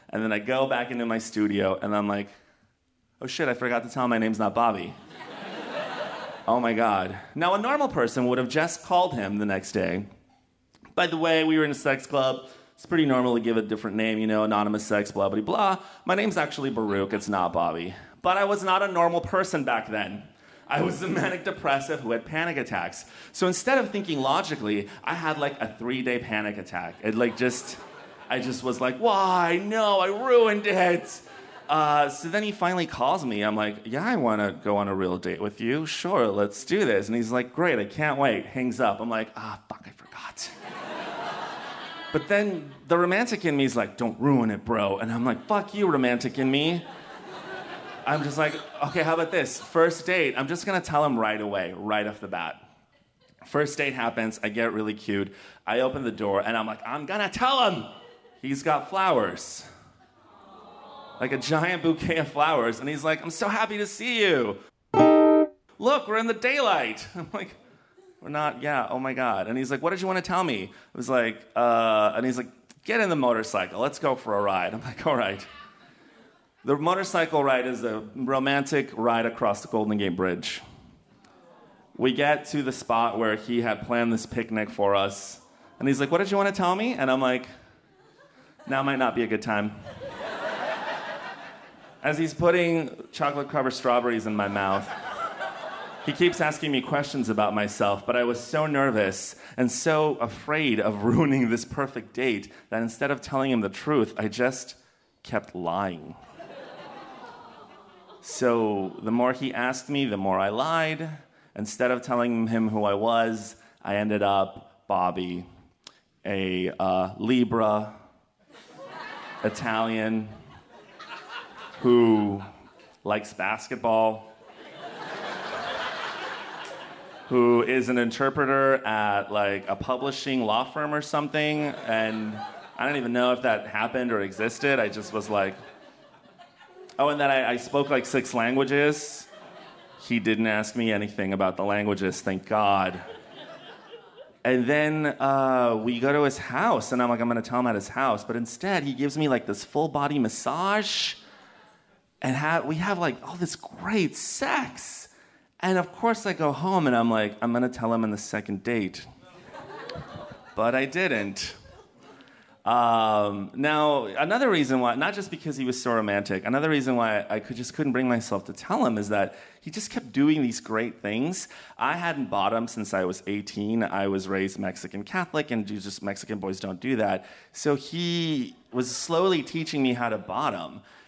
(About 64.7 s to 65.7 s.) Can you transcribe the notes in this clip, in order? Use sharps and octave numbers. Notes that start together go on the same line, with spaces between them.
D#4 G4 A4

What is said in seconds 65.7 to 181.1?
Look, we're in the daylight. I'm like, we're not, yeah, oh my God. And he's like, what did you want to tell me? I was like, uh, and he's like, get in the motorcycle, let's go for a ride. I'm like, all right. The motorcycle ride is a romantic ride across the Golden Gate Bridge. We get to the spot where he had planned this picnic for us, and he's like, What did you want to tell me? And I'm like, Now might not be a good time. As he's putting chocolate covered strawberries in my mouth, he keeps asking me questions about myself, but I was so nervous and so afraid of ruining this perfect date that instead of telling him the truth, I just kept lying. So the more he asked me, the more I lied. Instead of telling him who I was, I ended up Bobby, a uh, Libra, Italian, who likes basketball, who is an interpreter at like a publishing law firm or something, and I don't even know if that happened or existed. I just was like, Oh, and then I, I spoke like six languages. He didn't ask me anything about the languages, thank God. And then uh, we go to his house, and I'm like, I'm gonna tell him at his house. But instead, he gives me like this full body massage, and ha- we have like all this great sex. And of course, I go home and I'm like, I'm gonna tell him on the second date. But I didn't. Um, now, another reason why, not just because he was so romantic, another reason why I could, just couldn't bring myself to tell him is that he just kept doing these great things. I hadn't bottomed since I was 18. I was raised Mexican Catholic, and just Mexican boys don't do that. So he was slowly teaching me how to bottom.